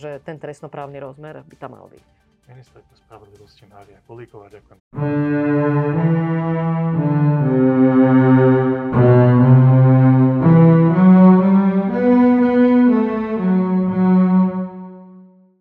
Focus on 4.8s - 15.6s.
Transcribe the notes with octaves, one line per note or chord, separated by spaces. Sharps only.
D3
E3
D3
C3
B2
C3
E3
F#3
G3
B3
B3
A3
F#3
F#3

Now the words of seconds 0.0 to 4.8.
že ten trestnoprávny rozmer by tam mal byť. Ministerka spravodlivosti Mária Kolíková, ďakujem